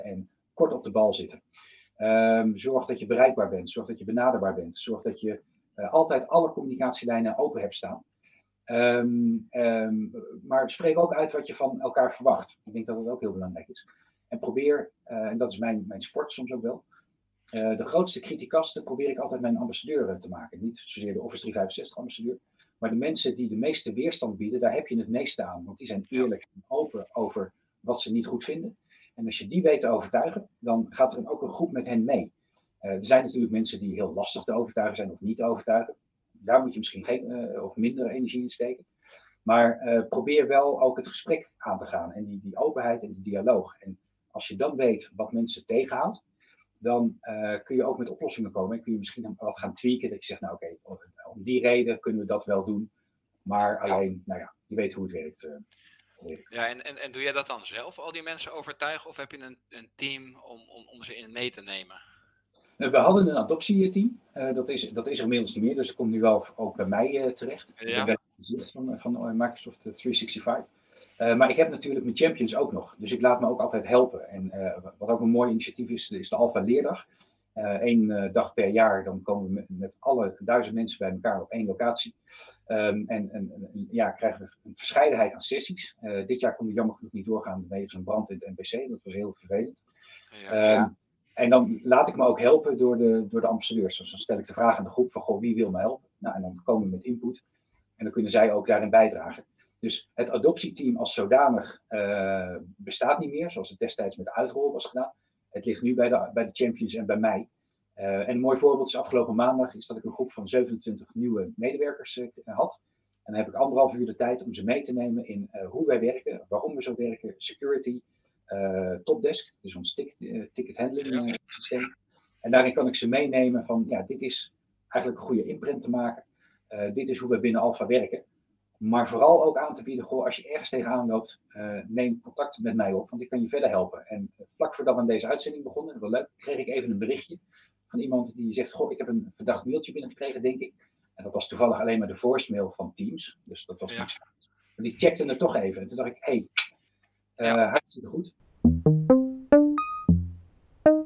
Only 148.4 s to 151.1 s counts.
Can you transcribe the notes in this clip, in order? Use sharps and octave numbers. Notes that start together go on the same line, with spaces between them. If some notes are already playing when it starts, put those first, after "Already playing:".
E2
D#3
C4
D4
D#6
F2
D#4